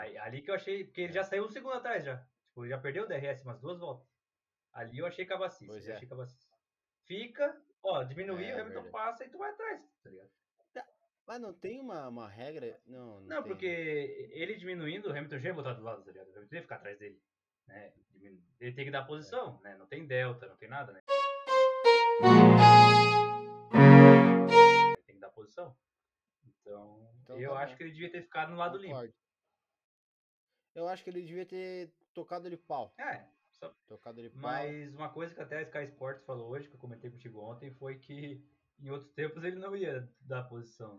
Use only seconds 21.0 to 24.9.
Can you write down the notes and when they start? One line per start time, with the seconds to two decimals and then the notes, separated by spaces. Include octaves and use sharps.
21.09 C#5
21.47 C5
21.85 A#4
22.22 A#2 F3 G#3 F#4
22.61 G#4
23.74 C#3 F#3 A#3
24.51 A#4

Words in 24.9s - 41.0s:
Ele tem que dar posição. Então, então eu tá acho que ele devia ter ficado no lado limpo. Eu acho que ele devia ter tocado de pau. É, só... tocado de pau. Mas uma coisa que até a Sky Sports falou hoje, que eu comentei contigo ontem, foi que em outros tempos ele não ia dar posição.